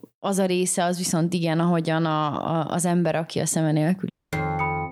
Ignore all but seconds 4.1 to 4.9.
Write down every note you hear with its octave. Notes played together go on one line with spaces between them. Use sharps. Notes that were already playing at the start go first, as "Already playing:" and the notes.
F2 D#3 C7
B5 D#6 C#7